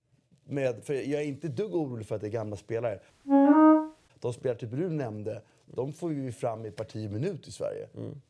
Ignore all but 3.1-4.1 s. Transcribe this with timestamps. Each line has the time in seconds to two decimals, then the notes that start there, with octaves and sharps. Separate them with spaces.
3.27 C#4
3.46 D4
3.51 D#4